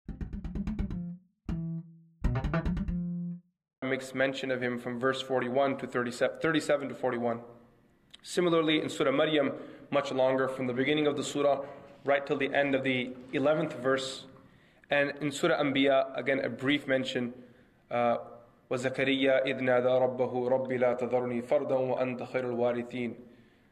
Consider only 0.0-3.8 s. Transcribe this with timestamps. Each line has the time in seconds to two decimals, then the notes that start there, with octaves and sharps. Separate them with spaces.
0.09 C4
0.21 B3
0.33 G3
0.44 F3
0.55 G3
0.67 A3
0.79 G3
0.90 F3
1.49 E3
2.24 B2
2.35 C3
2.44 D3
2.53 E3
2.65 F3
2.77 G3
2.88 F3